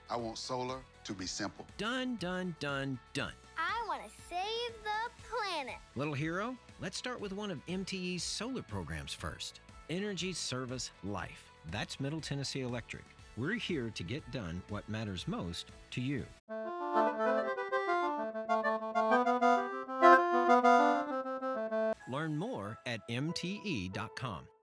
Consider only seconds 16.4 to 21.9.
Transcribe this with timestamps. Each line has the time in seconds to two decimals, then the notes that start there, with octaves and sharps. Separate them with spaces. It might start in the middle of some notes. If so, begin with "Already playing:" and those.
16.49 A3
16.65 F4
16.80 D4
16.95 A3 A4
17.06 B4
17.11 A3
17.19 A4
17.25 C4 B4
17.37 D5
17.41 G4
17.47 C5
17.57 G4 B4
17.71 G4 C5
17.87 F4 F5
18.02 D4
18.17 A3
18.34 A3
18.49 A3 F5
18.64 A3 D5
18.80 A3
18.95 A3 F5
19.11 B3 G5
19.25 B3 F5
19.41 B3 F5
19.57 G4
19.72 C4
19.87 C4
20.02 F4 E5
20.12 C5
20.17 F4
20.33 B3
20.48 B3 F5
20.63 B3 F5
20.79 D4
20.94 C4
21.10 C4
21.25 C4
21.41 C4
21.55 A3
21.71 A3